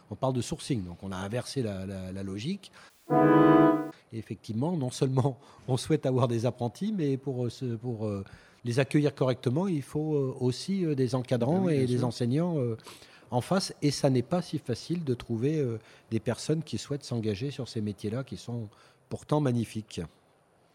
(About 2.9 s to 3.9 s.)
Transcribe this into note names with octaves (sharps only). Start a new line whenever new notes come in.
D3 D#3 G#3 B3 E4